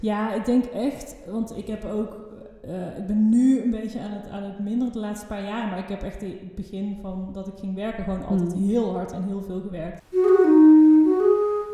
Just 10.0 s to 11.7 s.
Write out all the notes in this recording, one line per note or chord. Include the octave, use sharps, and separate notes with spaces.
F#4
G#4
F#4
D#4
F#4
G#4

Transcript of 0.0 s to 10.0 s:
Ja, ik denk echt, want ik heb ook uh, ik ben nu een beetje aan het, aan het minderen de laatste paar jaar. Maar ik heb echt in het begin van dat ik ging werken gewoon altijd mm. heel hard en heel veel gewerkt.